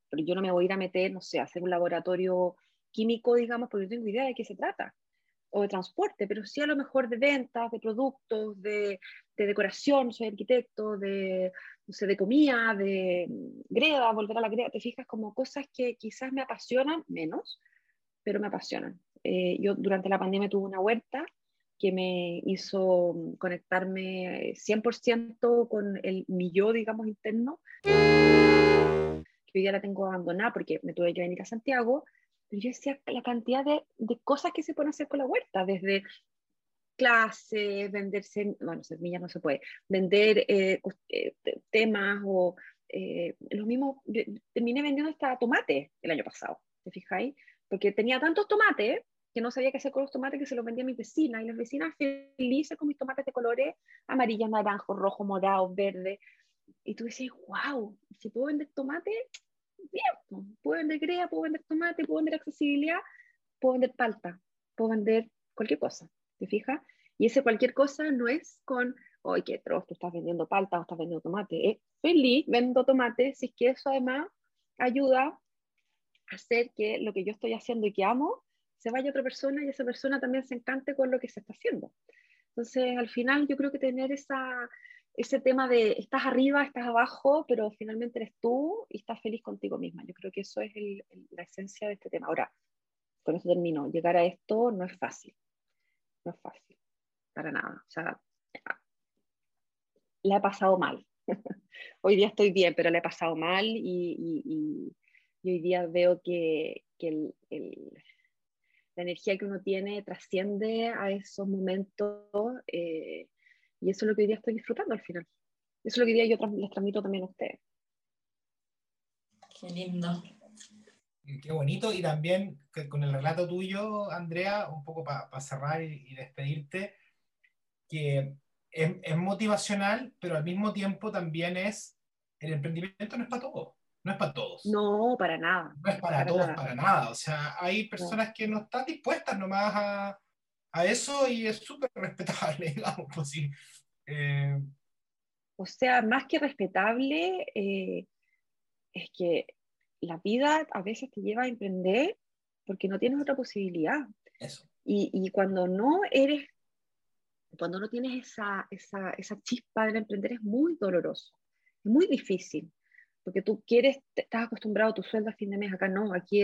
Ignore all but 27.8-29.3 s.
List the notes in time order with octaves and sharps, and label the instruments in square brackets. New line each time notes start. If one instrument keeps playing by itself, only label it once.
[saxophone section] D#2 [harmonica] G#4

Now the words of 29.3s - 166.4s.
que hoy día la tengo abandonada porque me tuve que venir a Santiago, pero yo decía la cantidad de, de cosas que se pueden hacer con la huerta, desde clases, vender, bueno, semillas no se puede, vender eh, eh, temas o lo mismo, terminé vendiendo hasta tomate el año pasado, ¿te fijáis? Porque tenía tantos tomates que no sabía qué hacer con los tomates, que se los vendía a mis vecinas, y las vecinas felices con mis tomates de colores amarillos, naranjos, rojos, morados, verdes. Y tú dices, wow, si puedo vender tomate, bien, puedo vender crea, puedo vender tomate, puedo vender accesibilidad, puedo vender palta, puedo vender cualquier cosa, ¿te fijas? Y ese cualquier cosa no es con, oye, qué trozo, tú estás vendiendo palta o estás vendiendo tomate. Es feliz, vendo tomate, si es que eso además ayuda a hacer que lo que yo estoy haciendo y que amo se vaya otra persona y esa persona también se encante con lo que se está haciendo. Entonces, al final yo creo que tener esa, ese tema de estás arriba, estás abajo, pero finalmente eres tú y estás feliz contigo misma. Yo creo que eso es la esencia de este tema. Ahora, con eso termino. Llegar a esto no es fácil. No es fácil. Para nada. O sea, la he pasado mal. hoy día estoy bien, pero la he pasado mal y, hoy día veo que, el, la energía que uno tiene trasciende a esos momentos eh, y eso es lo que hoy día estoy disfrutando al final. Eso es lo que hoy día yo les transmito también a ustedes. Qué lindo. Qué bonito y también con el relato tuyo, Andrea, un poco para cerrar y, despedirte, que es, es motivacional, pero al mismo tiempo también es, el emprendimiento no es para todos no es para todos. No, para nada. No es para, todos, para nada. O sea, hay personas que no están dispuestas nomás a, a eso y es súper respetable, digamos. Pues, sí. Eh, o sea, más que respetable, eh, es que la vida a veces te lleva a emprender porque no tienes otra posibilidad. Eso. Y, y cuando no eres, cuando no tienes esa, esa, esa chispa del emprender es muy doloroso, es muy difícil porque tú quieres, estás acostumbrado a tu sueldo a fin de mes, acá no, aquí